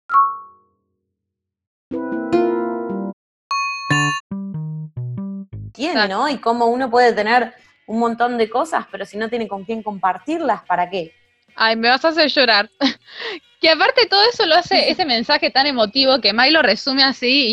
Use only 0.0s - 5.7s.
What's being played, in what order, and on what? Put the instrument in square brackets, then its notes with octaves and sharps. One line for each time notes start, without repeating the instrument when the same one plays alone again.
[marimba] C#6 E6 F6
[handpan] C4 E4 B4
A#3 E4
[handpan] A#3 E4 A#4 [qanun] F4
[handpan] G3
[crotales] C#6
[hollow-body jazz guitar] D3 [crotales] A6 F7
[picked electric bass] G3
D#3
B2
G3
G#1